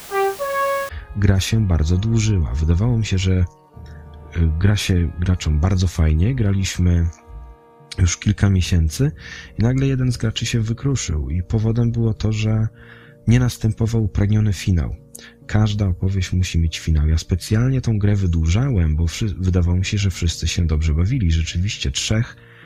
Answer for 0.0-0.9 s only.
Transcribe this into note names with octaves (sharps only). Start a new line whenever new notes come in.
G4
C#5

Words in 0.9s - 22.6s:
gra się bardzo dłużyła. Wydawało mi się, że y, gra się graczom bardzo fajnie. Graliśmy już kilka miesięcy i nagle jeden z graczy się wykruszył i powodem było to, że nie następował upragniony finał. Każda opowieść musi mieć finał. Ja specjalnie tą grę wydłużałem, bo wydawało mi się, że wszyscy się dobrze bawili. Rzeczywiście trzech